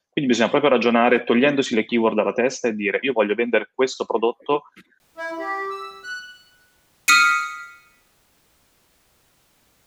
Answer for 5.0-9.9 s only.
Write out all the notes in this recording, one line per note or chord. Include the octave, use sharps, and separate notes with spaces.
E4
G4
E6
F#6
D#6 F6 B6 C#7 D#7